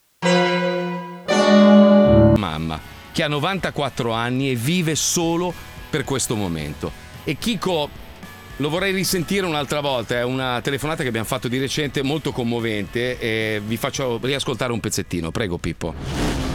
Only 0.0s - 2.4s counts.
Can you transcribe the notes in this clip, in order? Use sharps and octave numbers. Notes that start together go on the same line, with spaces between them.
F3 B4
G#3 D4 F#4 D5
D2 A2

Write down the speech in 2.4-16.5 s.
mamma, che ha 94 anni e vive solo per questo momento. E Chico, lo vorrei risentire un'altra volta, è una telefonata che abbiamo fatto di recente molto commovente e vi faccio riascoltare un pezzettino, prego Pippo.